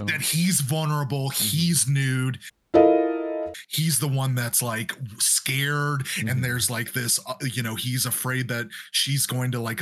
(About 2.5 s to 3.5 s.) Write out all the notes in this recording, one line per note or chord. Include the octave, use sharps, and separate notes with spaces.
E4 F4 A4 A#4 D#5 F5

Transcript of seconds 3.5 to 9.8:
he's the one that's like scared Mhm. and there's like this uh, you know he's afraid that she's going to like